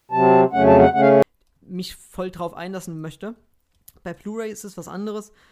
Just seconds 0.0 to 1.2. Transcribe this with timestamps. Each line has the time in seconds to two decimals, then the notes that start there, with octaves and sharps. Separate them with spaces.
0.11 C3 F#3 C4 A5
0.53 F2 C#3 F#3 A3 C#4 F#5
0.67 A5
0.80 F#5
0.94 C#3 A3 C#4 F#5
1.01 F5